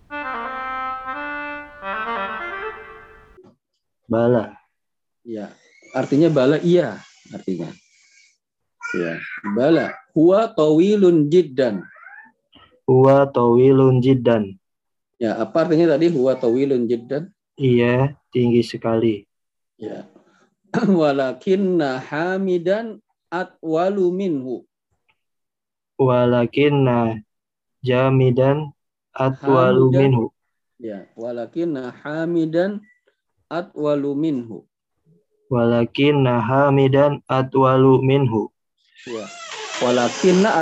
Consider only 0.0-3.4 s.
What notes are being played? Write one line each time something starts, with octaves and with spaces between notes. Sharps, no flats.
D4
C4
A#3
C4
C4
D4
G3
A3
A#3
G3
A3
F4
G4
A4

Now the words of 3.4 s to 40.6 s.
bala ya. Artinya bala iya, artinya. Ya, bala. Huwa tawilun jiddan. huwa tawilun jiddan Ya, apa artinya tadi huwa tawilun jiddan? iya tinggi sekali Ya. Walakinna hamidan atwalu minhu. walakinna jamidan atwalu minhu Ya, walakinna hamidan atwalu minhu. walakinna hamidan atwalu minhu Ya. Walakinna